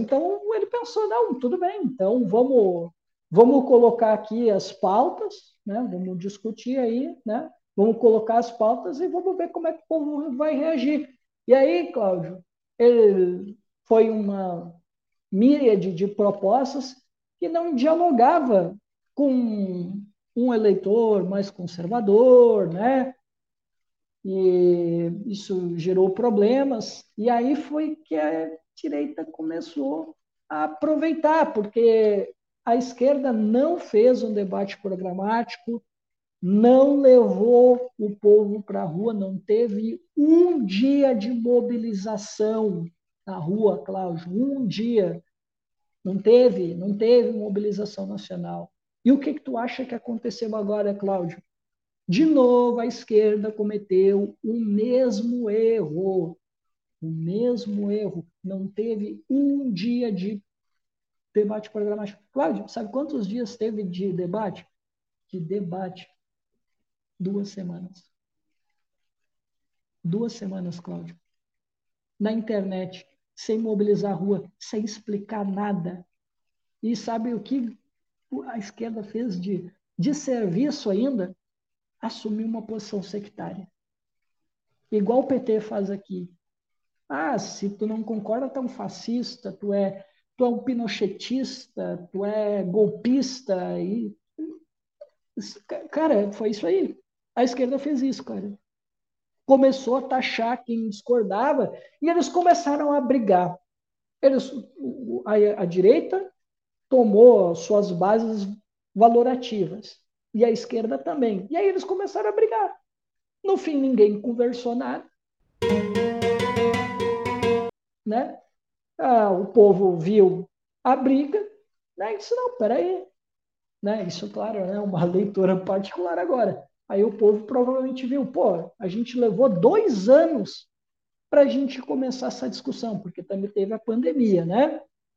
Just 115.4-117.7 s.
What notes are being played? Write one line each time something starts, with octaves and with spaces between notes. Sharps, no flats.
A#3
G#3
A#3
A#3
B3
A#3
B3
A#3
B3
A#3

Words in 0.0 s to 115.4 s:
Então, ele pensou, não, tudo bem, então vamos, vamos colocar aqui as pautas, né? Vamos discutir aí, né? Vamos colocar as pautas e vamos ver como é que o povo vai reagir. E aí, Cláudio, ele foi uma míriade de propostas que não dialogava com um eleitor mais conservador, né? E isso gerou problemas. E aí foi que a direita começou a aproveitar, porque a esquerda não fez um debate programático, não levou o povo para a rua, não teve um dia de mobilização na rua, Cláudio, um dia. Não teve, não teve mobilização nacional. E o que, que tu acha que aconteceu agora, Cláudio? De novo, a esquerda cometeu o mesmo erro. O mesmo erro. Não teve um dia de debate programático. Cláudio, sabe quantos dias teve de debate? De debate. Duas semanas. Duas semanas, Cláudio. Na internet, sem mobilizar a rua, sem explicar nada. E sabe o que a esquerda fez de, de serviço ainda? Assumir uma posição sectária. Igual o PT faz aqui. Ah, se tu não concorda, tu é um fascista, tu é, tu é um pinochetista, tu é golpista. E... Cara, foi isso aí. A esquerda fez isso, cara. Começou a taxar quem discordava e eles começaram a brigar. Eles, a, a direita tomou suas bases valorativas e a esquerda também. E aí eles começaram a brigar. No fim, ninguém conversou nada,